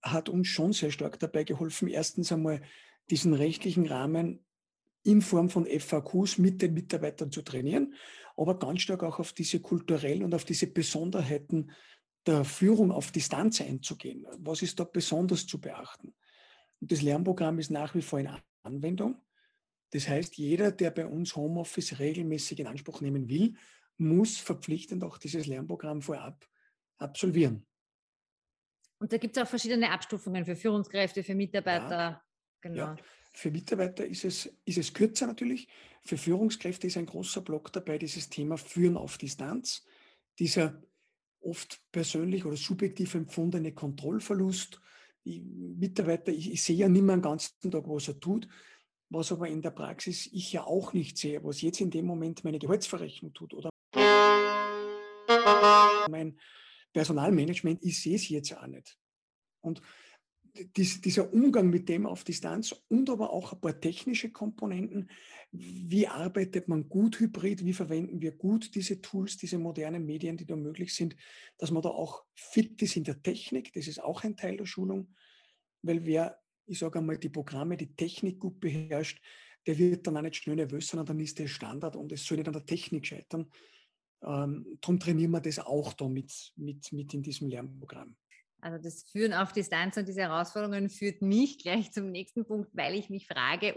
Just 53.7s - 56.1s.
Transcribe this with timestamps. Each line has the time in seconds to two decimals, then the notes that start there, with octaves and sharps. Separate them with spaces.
53.96 C3 G#3
55.29 A#3
55.46 G#3
55.63 G#3